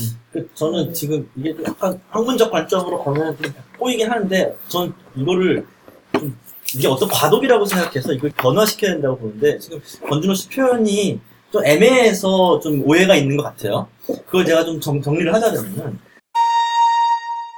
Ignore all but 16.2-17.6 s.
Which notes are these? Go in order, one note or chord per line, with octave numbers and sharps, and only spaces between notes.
A#5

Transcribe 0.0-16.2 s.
그 저는 지금 이게 좀 약간 학문적 관점으로 보면 좀 꼬이긴 하는데 저는 이거를 좀 이게 어떤 과도기라고 생각해서 이걸 변화시켜야 된다고 보는데 지금 권준호 씨 표현이 좀 애매해서 좀 오해가 있는 것 같아요. 그걸 제가 좀 정, 정리를 하자면은